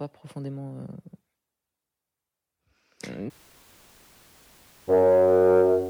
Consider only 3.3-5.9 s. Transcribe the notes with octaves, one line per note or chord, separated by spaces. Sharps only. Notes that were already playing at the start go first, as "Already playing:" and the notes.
F#2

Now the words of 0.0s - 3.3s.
pas profondément euh,